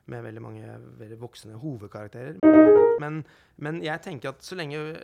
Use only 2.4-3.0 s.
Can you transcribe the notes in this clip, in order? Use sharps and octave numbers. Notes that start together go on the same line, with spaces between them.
D#4
D#4
G#4
A#4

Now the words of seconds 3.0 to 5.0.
Men, men jeg tenker at så lenge